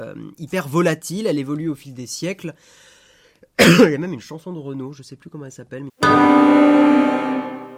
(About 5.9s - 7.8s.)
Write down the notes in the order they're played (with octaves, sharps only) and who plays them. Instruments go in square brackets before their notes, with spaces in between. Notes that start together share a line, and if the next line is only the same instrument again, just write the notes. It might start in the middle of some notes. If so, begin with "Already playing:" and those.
[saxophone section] B2 D#3 G3 [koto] B3 [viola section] C4 [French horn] D4